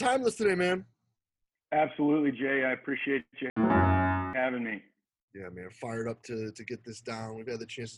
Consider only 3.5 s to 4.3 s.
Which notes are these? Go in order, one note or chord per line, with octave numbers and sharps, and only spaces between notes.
A2
F#3
F#2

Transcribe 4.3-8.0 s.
having me. Yeah, man, fired up to, to get this down. We've had the chance